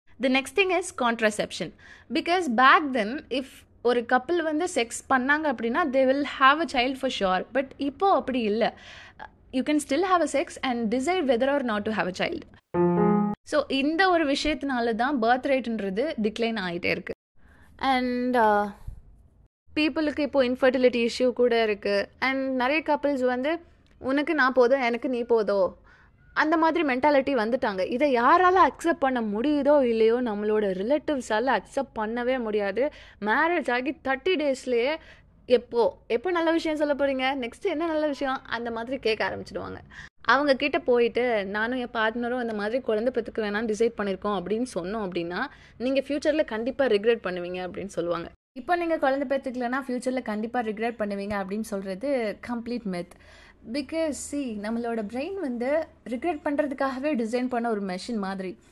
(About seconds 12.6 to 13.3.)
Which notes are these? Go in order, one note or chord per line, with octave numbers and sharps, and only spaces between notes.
F3
G#3